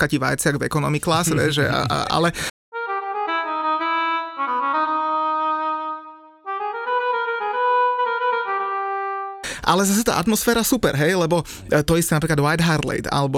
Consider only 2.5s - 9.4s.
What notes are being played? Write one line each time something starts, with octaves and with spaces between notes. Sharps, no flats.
A#4
G4
G4
G#4
E4
D#4
D#4
E4
C#4
B3
C#4
D#4
D#4
G4
G#4
A#4
B4
B4
A#4
A#4
G#4
B4
B4
A#4
B4
A#4
G4
G4